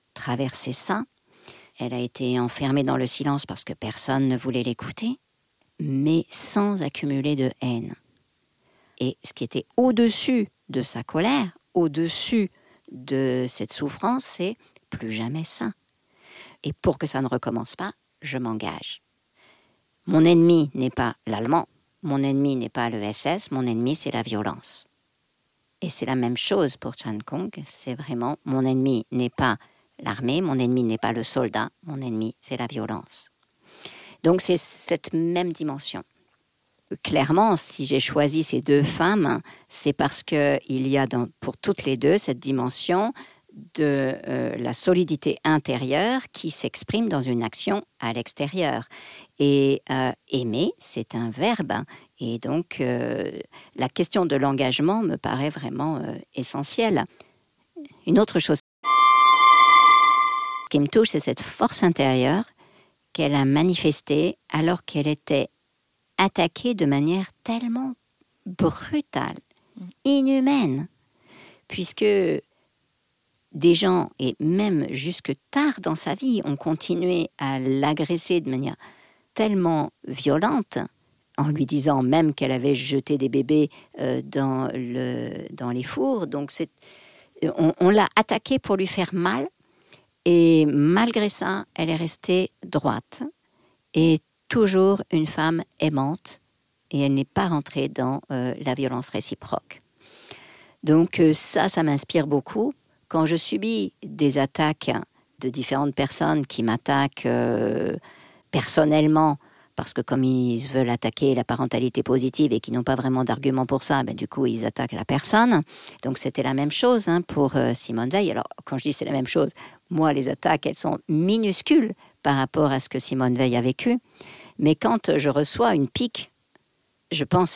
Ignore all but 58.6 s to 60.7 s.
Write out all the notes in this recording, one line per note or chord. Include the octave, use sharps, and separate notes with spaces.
C6 D6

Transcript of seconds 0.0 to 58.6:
traverser ça, elle a été enfermée dans le silence parce que personne ne voulait l'écouter, mais sans accumuler de haine. Et ce qui était au-dessus de sa colère, au-dessus de cette souffrance, c'est plus jamais ça. Et pour que ça ne recommence pas, je m'engage. Mon ennemi n'est pas l'allemand, mon ennemi n'est pas le SS, mon ennemi c'est la violence. Et c'est la même chose pour Chan Kong, c'est vraiment mon ennemi n'est pas l'armée, mon ennemi n'est pas le soldat, mon ennemi c'est la violence. Donc c'est cette même dimension. Clairement, si j'ai choisi ces deux femmes, c'est parce qu'il y a pour toutes les deux cette dimension de euh, la solidité intérieure qui s'exprime dans une action à l'extérieur. Et euh, aimer, c'est un verbe. Et donc, euh, la question de l'engagement me paraît vraiment essentielle. Une autre chose